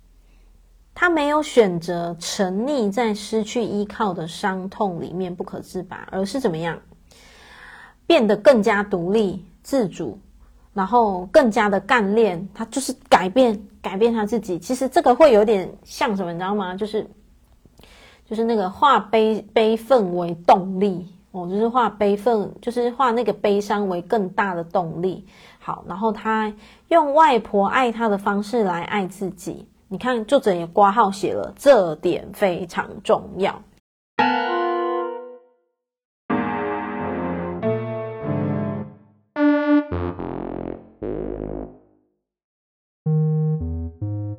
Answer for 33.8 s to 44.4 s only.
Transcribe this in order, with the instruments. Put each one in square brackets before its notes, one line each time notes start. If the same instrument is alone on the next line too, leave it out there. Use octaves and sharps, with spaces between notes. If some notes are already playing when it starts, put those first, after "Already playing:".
[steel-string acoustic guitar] B3 [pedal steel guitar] A#4 F5 F#5 [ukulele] G#5 A5
[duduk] F4
[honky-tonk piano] E2 G#2 A#3
[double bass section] F2
[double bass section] A#2 [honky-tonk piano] A3
[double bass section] F1 G#2 D3
[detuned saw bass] D4
F2
F1
G#1
[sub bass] D#3
E2
G#2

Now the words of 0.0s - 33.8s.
他没有选择沉溺在失去依靠的伤痛里面不可自拔，而是怎么样，变得更加独立自主。然后更加的干练，他就是改变，改变他自己。其实这个会有点像什么，你知道吗？就是，就是那个化悲悲愤为动力哦，就是化悲愤，就是化那个悲伤为更大的动力。好，然后他用外婆爱他的方式来爱自己。你看，作者也挂号写了，这点非常重要，